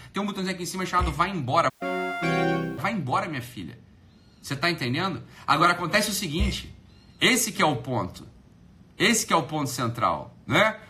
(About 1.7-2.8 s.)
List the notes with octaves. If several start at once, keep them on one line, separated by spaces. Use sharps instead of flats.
F#2 F#3 F5
C2 E3 F#4 C#5 G5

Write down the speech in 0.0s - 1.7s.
Tem um botãozinho aqui em cima chamado vai embora.